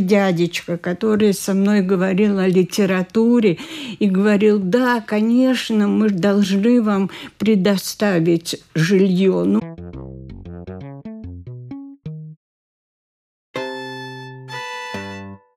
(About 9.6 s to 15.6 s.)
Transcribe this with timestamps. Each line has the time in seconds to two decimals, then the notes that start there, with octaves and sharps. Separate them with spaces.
9.61 E3
9.78 F2
9.93 C2
10.29 F#1
10.45 F2
10.67 F#2
10.81 C#3
11.05 A3
11.24 F2
11.47 B2
11.71 C#4
12.06 D#3
13.56 C3 C5 A5
14.48 B4 A5
14.94 G2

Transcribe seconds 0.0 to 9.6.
дядечка, который со мной говорил о литературе и говорил, да, конечно, мы должны вам предоставить жилье, но